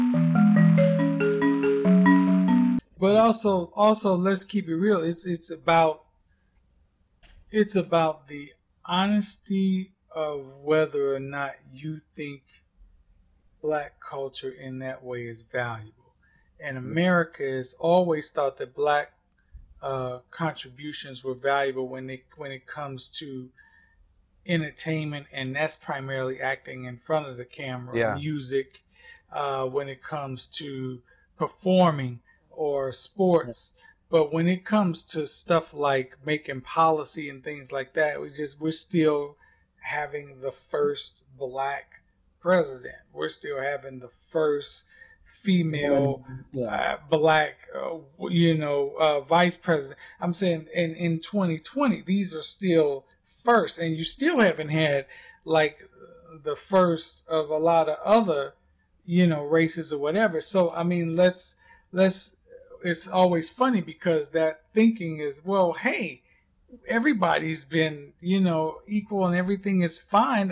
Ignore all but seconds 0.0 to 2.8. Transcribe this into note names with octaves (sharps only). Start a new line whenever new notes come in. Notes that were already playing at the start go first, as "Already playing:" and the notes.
Already playing: B3
E3
G#3
E3
C#5
C#4
G#4
C#4
G#4
F#3
C#4
F#3
B3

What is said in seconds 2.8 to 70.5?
But also, also let's keep it real. It's it's about it's about the honesty of whether or not you think black culture in that way is valuable. And America has always thought that black uh, contributions were valuable when it when it comes to entertainment, and that's primarily acting in front of the camera, yeah. music, uh, when it comes to performing or sports. But when it comes to stuff like making policy and things like that, we just we're still having the first black president. We're still having the first female uh, black, uh, you know, uh, vice president. I'm saying in in 2020, these are still first, and you still haven't had like the first of a lot of other, you know, races or whatever. So I mean, let's let's. It's always funny because that thinking is, well, hey, everybody's been, you know, equal and everything is fine.